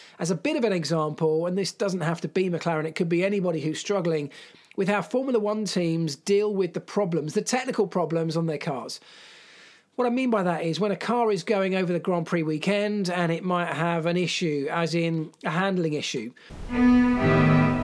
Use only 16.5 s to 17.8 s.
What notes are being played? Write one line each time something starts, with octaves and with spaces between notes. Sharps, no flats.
B3
A2 D#3 B3 G4 E5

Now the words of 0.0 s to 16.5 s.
as a bit of an example, and this doesn't have to be McLaren, it could be anybody who's struggling with how Formula One teams deal with the problems, the technical problems on their cars. What I mean by that is when a car is going over the Grand Prix weekend and it might have an issue, as in a handling issue,